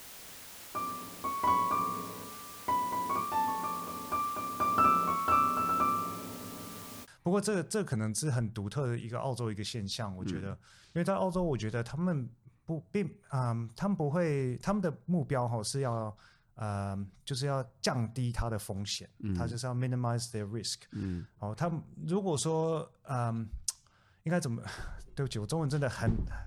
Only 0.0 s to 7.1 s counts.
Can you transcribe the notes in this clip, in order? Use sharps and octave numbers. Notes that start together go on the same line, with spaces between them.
D6
C#6
B5
C#6
D6
B5
B5
C#6
D6
A5
C#6
D6
D6
D6
D6
D6
E6
D6
C#6
E6
D6
E6
E6
D6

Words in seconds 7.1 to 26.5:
不过这这可能是很独特的一个澳洲一个现象，我觉得，因为在澳洲，我觉得他们。不，并啊、呃，他们不会，他们的目标哈是要，呃，就是要降低它的风险，嗯，他就是要 minimize their risk，嗯，哦，他们如果说，嗯、呃，应该怎么？对不起，我中文真的很